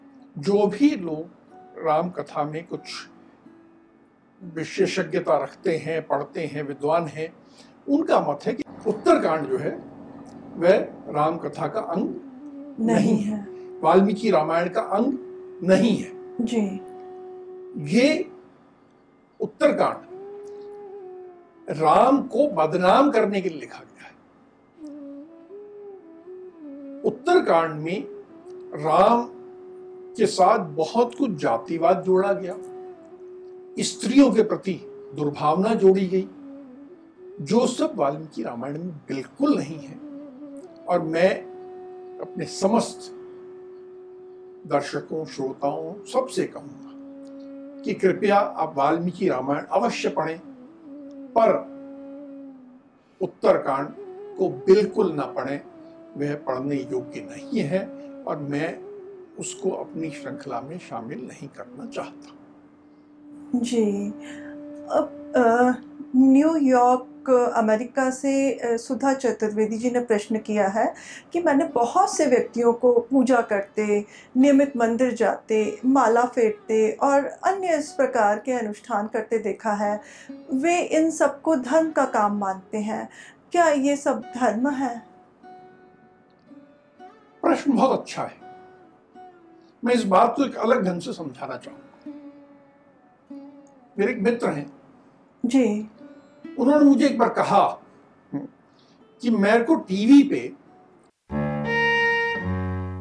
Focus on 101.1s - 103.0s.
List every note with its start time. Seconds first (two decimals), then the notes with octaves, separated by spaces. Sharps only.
101.30 D2
101.66 A#4
102.38 F#2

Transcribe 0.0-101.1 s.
जो भी लोग राम कथा में कुछ विशेषज्ञता रखते हैं पढ़ते हैं विद्वान हैं। उनका मत है कि उत्तरकांड जो है वह राम कथा का अंग नहीं नहीं है। वाल्मीकि रामायण का अंग नहीं है। जी। ये उत्तरकांड राम को बदनाम करने के लिए लिखा गया है। उत्तरकांड में राम के साथ बहुत कुछ जातिवाद जोड़ा गया। स्त्रियों के प्रति दुर्भावना जोड़ी गई। जो सब वाल्मीकि रामायण में बिल्कुल नहीं है, और मैं अपने समस्त दर्शकों, श्रोताओं, सबसे कहूँगा कि कृपया आप वाल्मीकि रामायण अवश्य पढ़ें, पर उत्तरकांड को बिल्कुल ना पढ़ें। वह पढ़ने योग्य नहीं है, और मैं उसको अपनी श्रृंखला में शामिल नहीं करना चाहता। जी। अब न्यूयॉर्क अमेरिका से सुधा चतुर्वेदी जी ने प्रश्न किया है कि मैंने बहुत से व्यक्तियों को पूजा करते नियमित मंदिर जाते माला फेरते और अन्य इस प्रकार के अनुष्ठान करते देखा है। वे इन सबको धर्म का काम मानते हैं। क्या ये सब धर्म है? प्रश्न बहुत अच्छा है। मैं इस बात को एक अलग ढंग से समझाना चाहूँगा। मेरे एक मित्र हैं। जी। उन्होंने मुझे एक बार कहा कि मेरे को टीवी पे